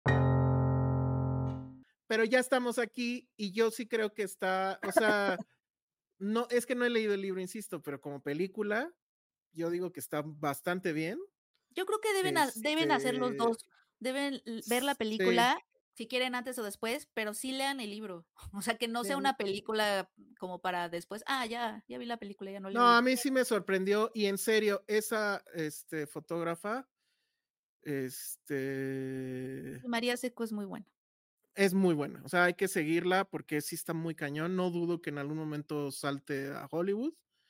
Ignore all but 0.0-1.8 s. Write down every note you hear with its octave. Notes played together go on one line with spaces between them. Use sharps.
F1 A#6